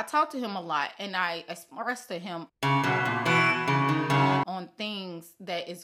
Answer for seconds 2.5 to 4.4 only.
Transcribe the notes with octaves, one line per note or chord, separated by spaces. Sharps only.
C#3
F#2 B2
A#2
B2 E3
C#3
D#3
F#2 C#3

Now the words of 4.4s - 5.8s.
on things that is